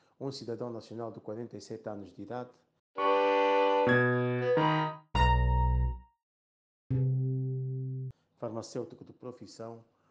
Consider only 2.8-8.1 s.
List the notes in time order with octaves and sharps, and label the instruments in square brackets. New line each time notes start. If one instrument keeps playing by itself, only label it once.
[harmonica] D4 G4 B4 [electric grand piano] C#6
[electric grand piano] B2 G#6
[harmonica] B3
[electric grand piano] D#3 [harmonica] D#5 A#5 B5
[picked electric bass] B1 [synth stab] A#5
[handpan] C3